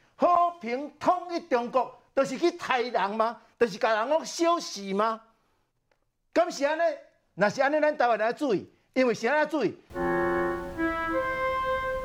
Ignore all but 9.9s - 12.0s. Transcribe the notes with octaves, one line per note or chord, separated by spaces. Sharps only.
F3 C4 F4 F#4 A4 C#5
E4
C5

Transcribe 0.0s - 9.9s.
和平统一中国，都、是去杀人吗？都、是甲人拢消死吗？敢是安尼？若是安尼，咱台湾人要注意，因为啥要注意？